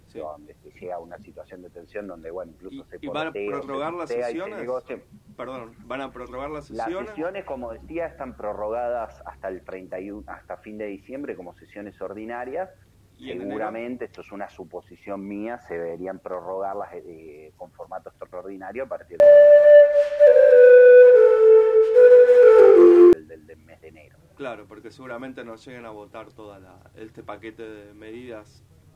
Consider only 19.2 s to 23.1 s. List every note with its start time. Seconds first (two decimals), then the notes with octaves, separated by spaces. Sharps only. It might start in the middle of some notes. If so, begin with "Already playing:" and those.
Already playing: D5
20.19 D5
20.27 B4
20.34 C5
20.51 B4
21.14 A4
21.95 B4
22.10 B4
22.27 B4
22.43 A4
22.59 G4
22.75 F4